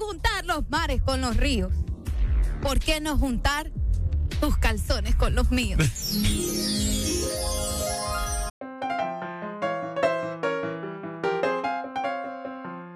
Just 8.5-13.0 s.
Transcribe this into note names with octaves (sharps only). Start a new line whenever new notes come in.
C4
C4 G5
F5
F3 E5 G5
F3
G#3
E3 C#5 F5
E3
C#5
E3 C5 E5
E3
C#4 A#4 C#5
E3
G3
E3
F3 G4 A#4
C4 G#4 C5
C4 F5 G#5
C4
G5
C4 C#5 F5
C4
C4
F3